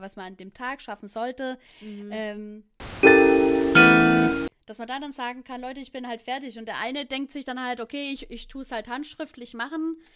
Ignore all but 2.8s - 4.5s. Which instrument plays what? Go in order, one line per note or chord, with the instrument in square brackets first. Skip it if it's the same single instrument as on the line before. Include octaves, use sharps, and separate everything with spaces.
[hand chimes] C#4 E4 A#4 [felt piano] G4 A4 A6 [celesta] D#7
[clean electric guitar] E3 A3 B3 [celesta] F6 D#7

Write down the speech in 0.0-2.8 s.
was man an dem Tag schaffen sollte, mhm. ähm,